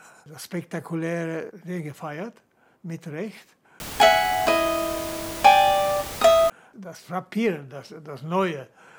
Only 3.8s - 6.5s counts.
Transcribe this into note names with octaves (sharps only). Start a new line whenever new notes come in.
E5 F#5 G#5
E4 D#5
D5 G5 G#5
E5 D#6